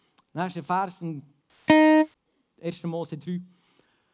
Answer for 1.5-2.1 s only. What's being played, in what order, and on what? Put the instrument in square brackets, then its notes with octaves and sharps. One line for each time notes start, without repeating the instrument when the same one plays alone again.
[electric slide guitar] D#4